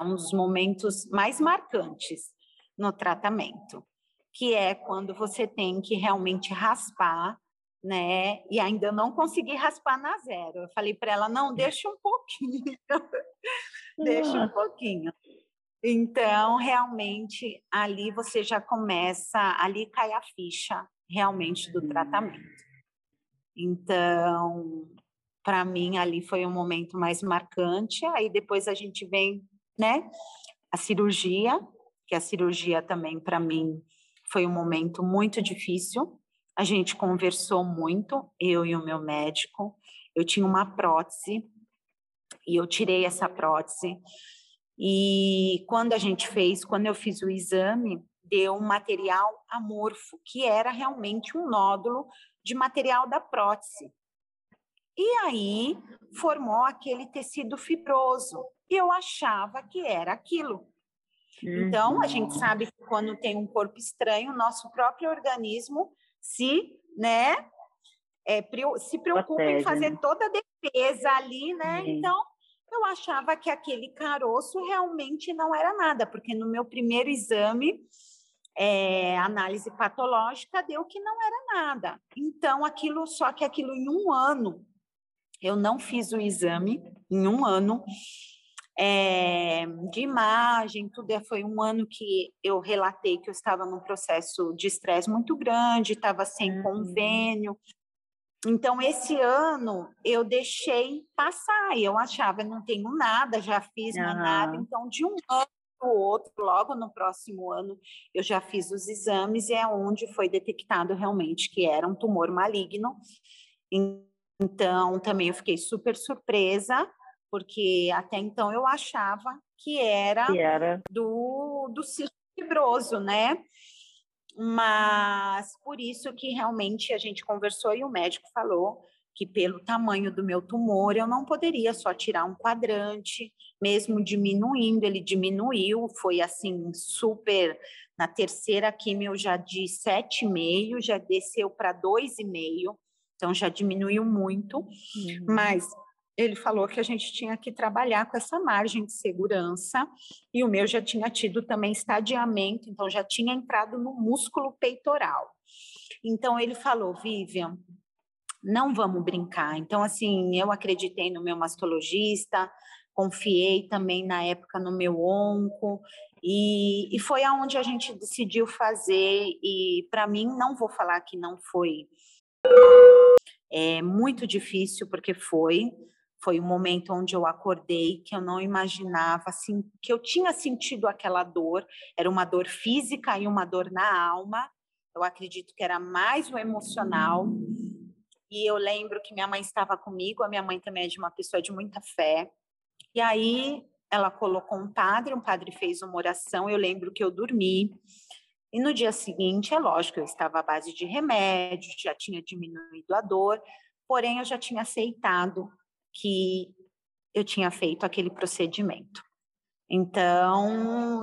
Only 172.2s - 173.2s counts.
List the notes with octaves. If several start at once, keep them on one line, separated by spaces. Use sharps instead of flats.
C5
B4
D#6
C6